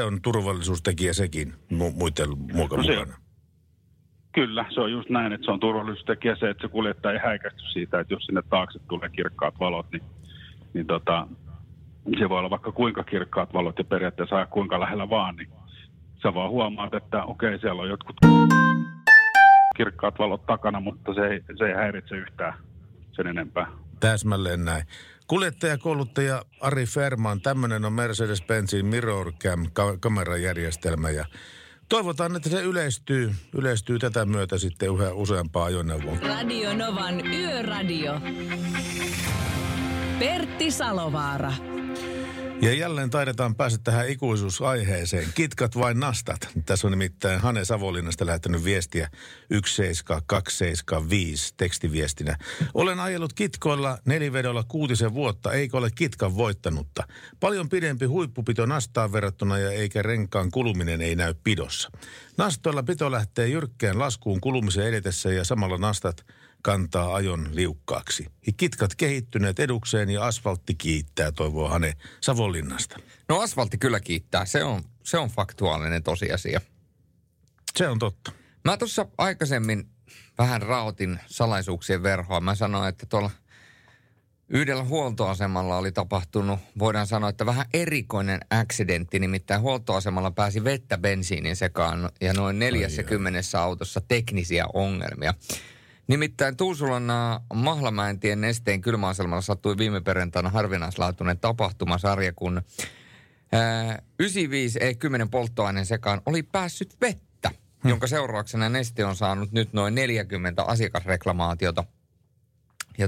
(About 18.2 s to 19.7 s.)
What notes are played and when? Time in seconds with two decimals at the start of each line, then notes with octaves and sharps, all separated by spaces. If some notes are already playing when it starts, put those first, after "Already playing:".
18.22 E3 A#3 D4 A#4
18.50 C5
19.07 A5
19.35 G5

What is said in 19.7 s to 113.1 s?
kirkkaat valot takana, mutta se ei, se ei häiritse yhtään sen enempää. Täsmälleen näin. Kuljettajakouluttaja Ari Ferman, tämmöinen on Mercedes-Benzin Mirror Cam ka- kamerajärjestelmä ja toivotaan, että se yleistyy, yleistyy tätä myötä sitten yhä useampaa ajoneuvoa. Radio Novan Yöradio. Pertti Salovaara. Ja jälleen taidetaan päästä tähän ikuisuusaiheeseen. Kitkat vai nastat? Tässä on nimittäin Hane Savonlinnasta lähettänyt viestiä 17275 tekstiviestinä. Olen ajellut kitkoilla nelivedolla kuutisen vuotta, eikä ole kitkan voittanutta. Paljon pidempi huippupito nastaan verrattuna ja eikä renkaan kuluminen ei näy pidossa. Nastoilla pito lähtee jyrkkään laskuun kulumisen edetessä ja samalla nastat kantaa ajon liukkaaksi. Kitkat kehittyneet edukseen ja asfaltti kiittää, toivoo Hane Savonlinnasta. No asfaltti kyllä kiittää, se on, se on faktuaalinen tosiasia. Se on totta. Mä tuossa aikaisemmin vähän rautin salaisuuksien verhoa. Mä sanoin, että tuolla yhdellä huoltoasemalla oli tapahtunut, voidaan sanoa, että vähän erikoinen accidentti, nimittäin huoltoasemalla pääsi vettä bensiinin sekaan ja noin 40 autossa teknisiä ongelmia. Nimittäin Tuusulan Mahlamäentien nesteen kylmäasemalla sattui viime perjantaina harvinaislaatuinen tapahtumasarja, kun ää, 95 E10 polttoaineen sekaan oli päässyt vettä, hmm. jonka seurauksena neste on saanut nyt noin 40 asiakasreklamaatiota. Ja